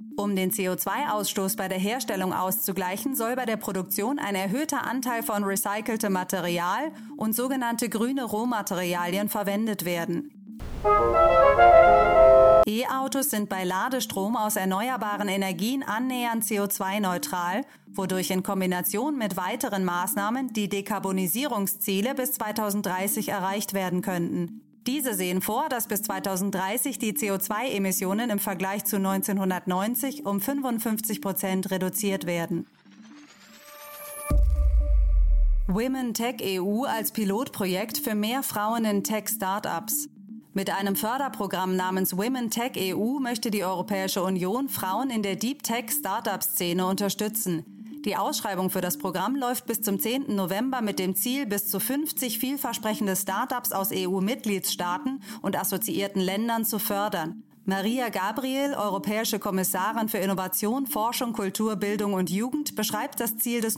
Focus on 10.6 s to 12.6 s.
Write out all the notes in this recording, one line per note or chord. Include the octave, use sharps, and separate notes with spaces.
G#3 G#4
A#2
A#2 E5
F3 E5
G#3 C#5
A#2 F5
F3 E5
F5
G#3
E5
F2 F5
C3 E5
F3
G#3